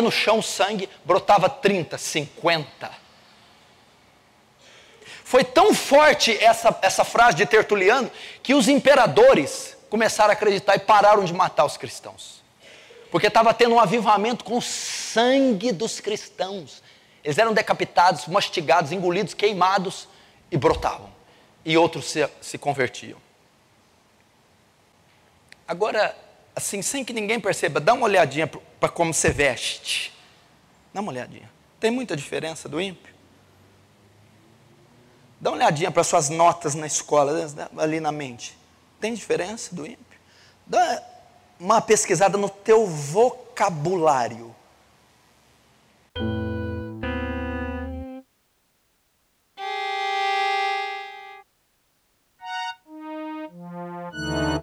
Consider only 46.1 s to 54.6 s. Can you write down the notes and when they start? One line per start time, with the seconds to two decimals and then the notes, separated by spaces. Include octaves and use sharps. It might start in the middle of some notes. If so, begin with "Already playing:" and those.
46.16 F2 A2 B4 G7
47.03 D#2 B3 C4
49.58 G4 G#4
52.41 F#5 A#5
52.88 D#4
53.49 F3
54.12 D#2 D3 E3 A3 D#4 F#6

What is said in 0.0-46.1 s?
no chão sangue, brotava 30, 50. Foi tão forte essa, essa frase de Tertuliano que os imperadores começaram a acreditar e pararam de matar os cristãos. Porque estava tendo um avivamento com o sangue dos cristãos. Eles eram decapitados, mastigados, engolidos, queimados e brotavam. E outros se, se convertiam. Agora, assim, sem que ninguém perceba, dá uma olhadinha para como você veste. Dá uma olhadinha. Tem muita diferença do ímpio? Dá uma olhadinha para suas notas na escola, né, ali na mente. Tem diferença do ímpio? Dá uma pesquisada no teu vocabulário.